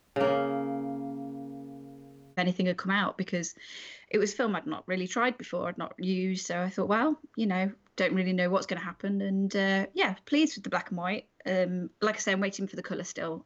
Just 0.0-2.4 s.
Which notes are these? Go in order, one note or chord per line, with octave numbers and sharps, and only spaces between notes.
C#3 A#3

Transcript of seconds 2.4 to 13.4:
anything had come out because it was film i'd not really tried before i'd not used. So i thought well you know don't really know what's going to happen. And uh, yeah pleased with the black and white. Um, like i say i'm waiting for the color still.